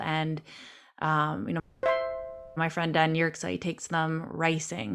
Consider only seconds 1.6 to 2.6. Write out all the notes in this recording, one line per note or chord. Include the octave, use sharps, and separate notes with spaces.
C5 E5 C6